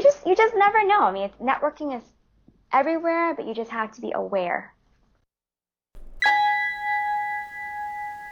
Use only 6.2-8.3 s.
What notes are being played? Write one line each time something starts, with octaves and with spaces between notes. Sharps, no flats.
G#5 G#6 B6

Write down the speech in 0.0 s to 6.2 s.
just you just never know. I mean, networking is everywhere, but you just have to be aware.